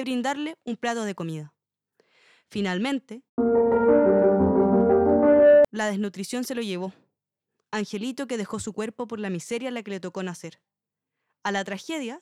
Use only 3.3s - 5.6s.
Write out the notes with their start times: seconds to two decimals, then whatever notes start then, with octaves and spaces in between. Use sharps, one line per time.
3.38 A#3
3.55 A#4
3.72 A#4
3.88 D4
4.05 G3
4.22 G3
4.39 F2
4.55 G3
4.72 A#3
4.89 G4
5.06 D4
5.23 D4
5.40 D5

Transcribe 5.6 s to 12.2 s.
la desnutrición se lo llevó. Angelito que dejó su cuerpo por la miseria a la que le tocó nacer. A la tragedia